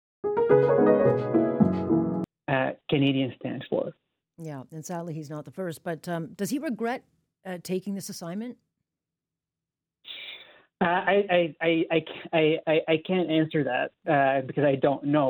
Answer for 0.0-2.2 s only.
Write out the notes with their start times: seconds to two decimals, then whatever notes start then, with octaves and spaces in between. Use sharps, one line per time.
0.24 G#4
0.37 A#4
0.49 C#3 G#4 B4
0.63 B4
0.68 A#4 C#5
0.77 G#3 B3 D#4
0.86 B4 D#5
1.00 C#5
1.05 B2 G#4 B4
1.33 A#3 E4
1.60 F#2
1.89 E3 A#3 E4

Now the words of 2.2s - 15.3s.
uh, Canadians stand for. Yeah, and sadly, he's not the first. But um, does he regret uh, taking this assignment? Uh, I, I, I, I, I, can't answer that uh, because I don't know.